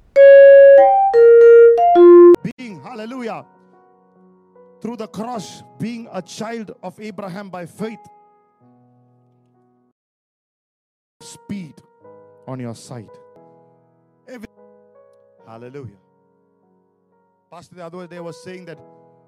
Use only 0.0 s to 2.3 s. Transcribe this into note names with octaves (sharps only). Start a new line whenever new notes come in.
C#5
G5
A#4
A#4
F5
F4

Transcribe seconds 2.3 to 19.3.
Being, hallelujah, through the cross, being a child of Abraham by faith. On your side. Every, hallelujah. Pastor the other day was saying that